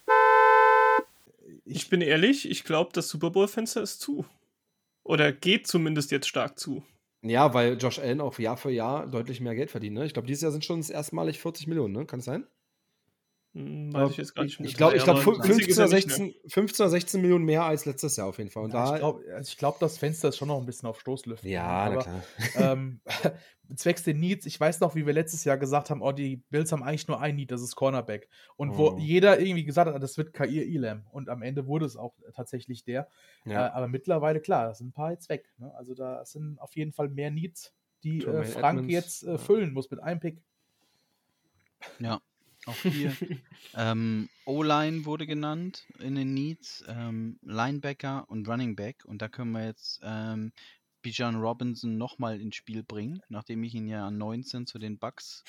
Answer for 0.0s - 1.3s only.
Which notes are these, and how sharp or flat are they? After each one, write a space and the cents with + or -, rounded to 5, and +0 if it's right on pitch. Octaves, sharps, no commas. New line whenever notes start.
A4 +0 C5 -45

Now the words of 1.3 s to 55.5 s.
Ich bin ehrlich, ich glaube, das Super Bowl-Fenster ist zu. Oder geht zumindest jetzt stark zu. Ja, weil Josh Allen auch Jahr für Jahr deutlich mehr Geld verdient. Ne? Ich glaube, dieses Jahr sind schon erstmalig 40 Millionen, ne? Kann es sein? Hm, weiß ich jetzt gar nicht. Ich glaube, ich glaube, aber 15, günstig ist er oder nicht, ne? 16, 15 oder 16 Millionen mehr als letztes Jahr auf jeden Fall. Und Ja, da, ich glaube, also glaub, das Fenster ist schon noch ein bisschen auf Stoßlüften. ja, na aber, klar. ähm, zwecks den Needs, ich weiß noch, wie wir letztes Jahr gesagt haben, oh, die Bills haben eigentlich nur ein Need, das ist Cornerback. Und wo Oh. jeder irgendwie gesagt hat, das wird Kair Elam. Und am Ende wurde es auch tatsächlich der. Äh, Ja. aber mittlerweile, klar, sind ein paar jetzt weg. Ne? Also da sind auf jeden Fall mehr Needs, die äh, Frank Edmonds, jetzt äh, füllen muss mit einem Pick. Ja, auch hier. ähm, O-Line wurde genannt in den Needs, ähm, Linebacker und Running Back. Und da können wir jetzt ähm, Bijan Robinson nochmal ins Spiel bringen, nachdem ich ihn ja an 19 zu den Bucks